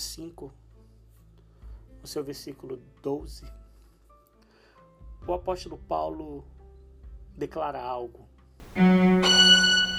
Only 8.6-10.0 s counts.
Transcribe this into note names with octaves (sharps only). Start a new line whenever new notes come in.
F#3
F#6